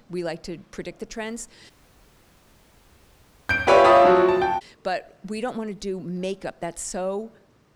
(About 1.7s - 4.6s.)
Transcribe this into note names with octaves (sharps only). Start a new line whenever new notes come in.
G6 D7
F4 G4 B4 C#5 D5 E5
F4 C#5 E5 A5 B5 D#6
F3 F#3 F#4
A5
G5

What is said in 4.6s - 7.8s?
but we don't want to do makeup that's so